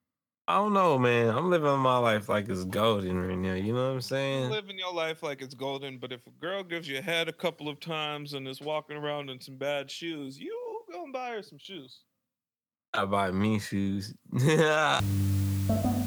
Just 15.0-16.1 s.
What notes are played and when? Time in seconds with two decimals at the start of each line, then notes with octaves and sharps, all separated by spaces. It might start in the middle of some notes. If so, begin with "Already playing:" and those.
Already playing: G2 D3
15.69 A3
15.84 B3